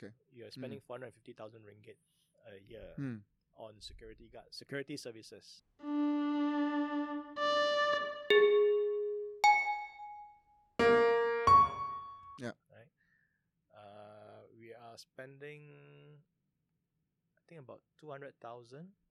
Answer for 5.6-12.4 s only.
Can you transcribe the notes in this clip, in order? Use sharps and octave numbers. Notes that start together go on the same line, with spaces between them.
D4
D5
G#4
G#5
A#3
C#6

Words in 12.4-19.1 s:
Yeah. Right. Uh, we are spending, I think about 200,000